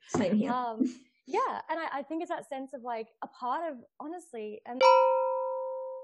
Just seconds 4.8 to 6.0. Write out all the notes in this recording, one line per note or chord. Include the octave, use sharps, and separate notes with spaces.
C5 A#5 B5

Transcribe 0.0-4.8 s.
Same here. Um, yeah, and I, I, think it's that sense of like a part of honestly, and